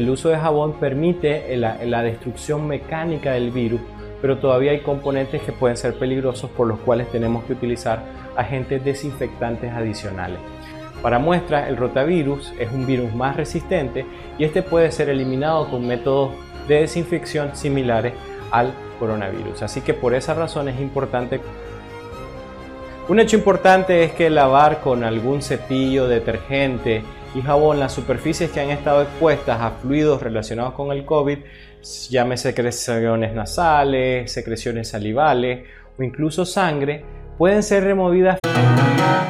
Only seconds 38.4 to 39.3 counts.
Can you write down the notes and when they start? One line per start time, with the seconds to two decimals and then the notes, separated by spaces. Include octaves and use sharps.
38.44 E3
38.55 B2 D#3
38.77 C#3 E3
38.98 D#3 F#3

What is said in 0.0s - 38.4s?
el uso de jabón permite la, destrucción mecánica del virus, pero todavía hay componentes que pueden ser peligrosos por los cuales tenemos que utilizar agentes desinfectantes adicionales. Para muestra, el rotavirus es un virus más resistente y este puede ser eliminado con métodos de desinfección similares al coronavirus. Así que por esa razón es importante un hecho importante es que lavar con algún cepillo, detergente y jabón las superficies que han estado expuestas a fluidos relacionados con el COVID, llámese secreciones nasales, secreciones salivales o incluso sangre, pueden ser removidas